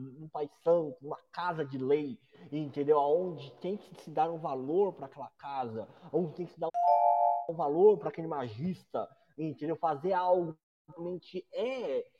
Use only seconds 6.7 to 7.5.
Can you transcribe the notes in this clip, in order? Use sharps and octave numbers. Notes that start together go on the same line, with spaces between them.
D5 F5 F#5 G#5 A5